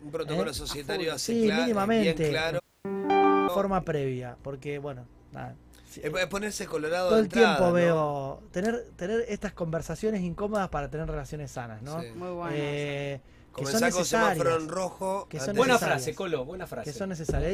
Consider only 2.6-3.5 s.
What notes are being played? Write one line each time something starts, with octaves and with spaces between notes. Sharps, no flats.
G3
D4
G4 G5
D4 D6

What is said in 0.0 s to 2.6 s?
Un protocolo ¿eh? societario A así Sí, mínimamente, bien claro.